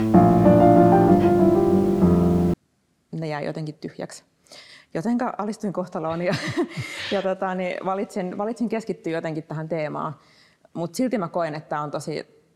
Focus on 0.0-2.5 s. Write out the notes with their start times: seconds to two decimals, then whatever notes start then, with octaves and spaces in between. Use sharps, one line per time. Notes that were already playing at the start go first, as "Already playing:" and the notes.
Already playing: A2
0.14 A#1 F4 F5
0.45 A#1 D4 D5
0.60 F4 F5
0.76 F3 F4 F5
0.92 G4 G5
1.08 G1 F4 F5
1.23 F4 F5
1.39 G1 E4 E5
1.54 G4
1.70 G1
2.02 F2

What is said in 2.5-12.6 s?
ne jää jotenkin tyhjäksi. Jotenka alistuin kohtaloon ja, ja tota, niin valitsin, valitsin keskittyä jotenkin tähän teemaan. Mutta silti mä koen, että, on tosi,